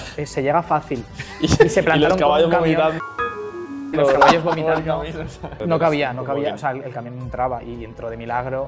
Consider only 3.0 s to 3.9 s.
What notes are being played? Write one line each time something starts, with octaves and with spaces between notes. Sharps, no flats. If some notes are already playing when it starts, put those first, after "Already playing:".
Already playing: C#6 F6
A#4 D#6 G#6
A#4
G#4
F4
C#4